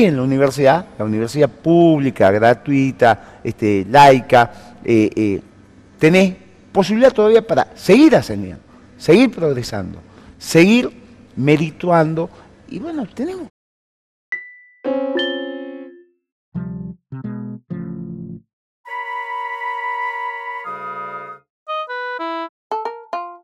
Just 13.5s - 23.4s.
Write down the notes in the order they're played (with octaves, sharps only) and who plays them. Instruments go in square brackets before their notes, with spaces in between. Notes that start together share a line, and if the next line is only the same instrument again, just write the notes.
[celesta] B6
[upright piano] C4 C#4
[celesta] F4 A6 G7
[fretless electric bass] D2 C3 F3 G3
C3
B2 G#3
A1 A2 C#3 F3
[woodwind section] A#4 C#5 A#5 B5
D2 C#3 G3 F5 D#6
[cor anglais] D#5
B4
E4
[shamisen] A4
A#4
F4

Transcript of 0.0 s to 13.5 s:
en la universidad, la universidad pública, gratuita, este, laica, eh, eh, tenés posibilidad todavía para seguir ascendiendo, seguir progresando, seguir merituando. Y bueno, tenemos